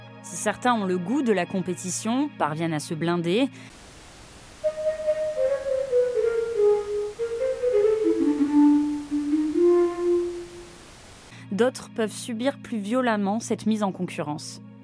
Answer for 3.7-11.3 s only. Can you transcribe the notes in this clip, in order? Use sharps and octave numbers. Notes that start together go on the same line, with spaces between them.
D#5
D#5
D#5
C5
C#5
C5
B4
A4
A#4
G#4
A#4
C5
B4
G#4
A4
E4
C#4
D4
C#4
D4
D4
D#4
F4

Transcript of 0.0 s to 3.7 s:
Si certains ont le goût de la compétition, parviennent à se blinder,